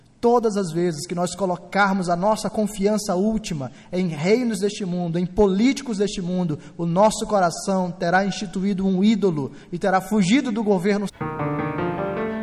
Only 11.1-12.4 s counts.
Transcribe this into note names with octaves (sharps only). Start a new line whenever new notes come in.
D#3
D3
D#3
F3
G3
A3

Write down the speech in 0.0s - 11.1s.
Todas as vezes que nós colocarmos a nossa confiança última em reinos deste mundo, em políticos deste mundo, o nosso coração terá instituído um ídolo e terá fugido do governo